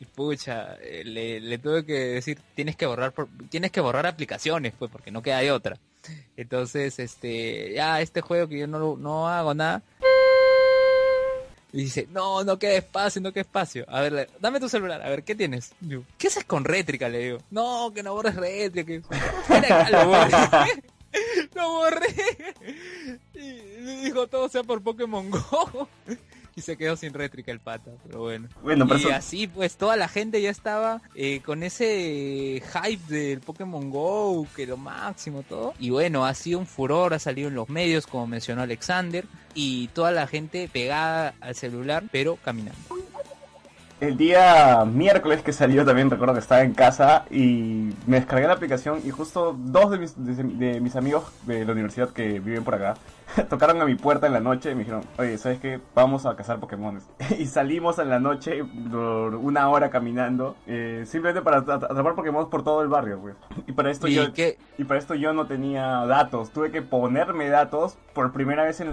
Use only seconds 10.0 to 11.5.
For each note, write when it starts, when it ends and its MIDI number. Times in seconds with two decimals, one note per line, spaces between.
10.04 11.44 72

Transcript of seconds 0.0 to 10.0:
Y pucha, eh, le, le, tuve que decir, tienes que borrar, tienes que borrar aplicaciones, pues, porque no queda de otra. Entonces, este, ya este juego que yo no, no hago nada,